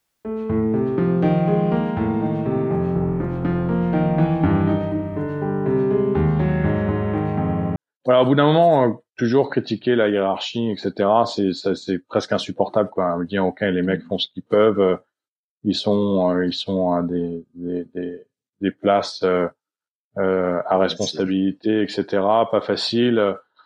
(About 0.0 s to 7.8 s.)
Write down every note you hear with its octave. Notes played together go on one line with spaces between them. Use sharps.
A3
A2
C3
F3
D#3
G#3
A#3
A2
D#3
C3
F2
F1
F3
F3
A#3
D#3
E3
G2
D#4
D#4
D3
G3
C3
G#3
D#2
F#3
G#2
G#2
D#3
F2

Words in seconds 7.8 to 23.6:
voilà, au bout d'un moment, euh, toujours critiquer la hiérarchie, etc. C'est c'est presque insupportable quoi. Me dire ok, les mecs font ce qu'ils peuvent, ils sont ils sont à des des, des, des places euh, à responsabilité, etc. Pas facile.